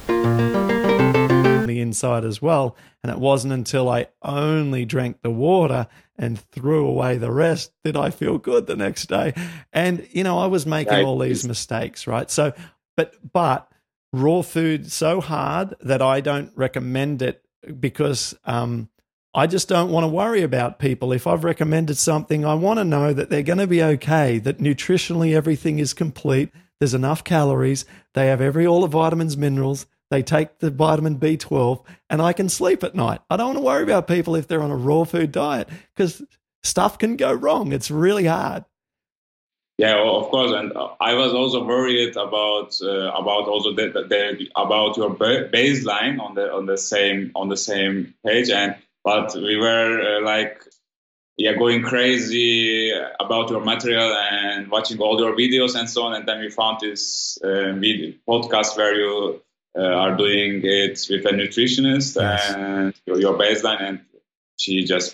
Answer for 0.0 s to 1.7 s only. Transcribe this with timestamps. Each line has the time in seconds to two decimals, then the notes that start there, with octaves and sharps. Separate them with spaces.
0.09 A#3 F4
0.24 A#2
0.39 A#3
0.54 G3
0.69 A#3
0.84 G3
0.89 A#4
0.99 C3 A4
1.14 C3 A4
1.30 C3 F4
1.44 A3 G4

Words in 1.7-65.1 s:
the inside as well. And it wasn't until I only drank the water and threw away the rest did I feel good the next day. And, you know, I was making all these mistakes, right? So, but, but raw food so hard that I don't recommend it because, um, I just don't want to worry about people. If I've recommended something, I want to know that they're going to be okay, that nutritionally everything is complete, there's enough calories, they have every all the vitamins, minerals, they take the vitamin B12, and I can sleep at night. I don't want to worry about people if they're on a raw food diet because stuff can go wrong. It's really hard. Yeah, of course, and I was also worried about uh, about also the, the, about your baseline on the on the same on the same page, and but we were uh, like yeah going crazy about your material and watching all your videos and so on, and then we found this uh, video, podcast where you uh, are doing it with a nutritionist yes. and your, your baseline and she just